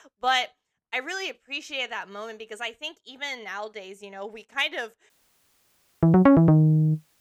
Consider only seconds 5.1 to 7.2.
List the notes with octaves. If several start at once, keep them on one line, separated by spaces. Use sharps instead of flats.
E3
F#3
C#4
E3
D#3